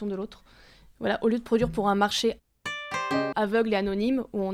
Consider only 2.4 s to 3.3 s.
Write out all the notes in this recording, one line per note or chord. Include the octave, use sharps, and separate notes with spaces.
D5
G4 C5
C#3 G4 D#5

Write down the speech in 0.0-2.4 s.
de l'autre. Voilà, au lieu de produire pour un marché